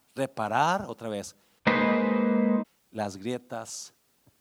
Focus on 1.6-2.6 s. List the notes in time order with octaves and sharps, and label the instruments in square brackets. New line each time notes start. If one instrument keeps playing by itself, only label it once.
[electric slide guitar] G#3 A#3 D#4 B4 C5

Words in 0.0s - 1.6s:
reparar otra vez